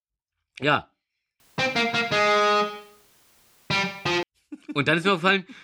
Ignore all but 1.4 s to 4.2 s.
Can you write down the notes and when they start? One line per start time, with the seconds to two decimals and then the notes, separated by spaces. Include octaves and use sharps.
1.59 C4
1.76 A#3
1.94 A#3
2.12 G#3
3.71 G3
4.06 F3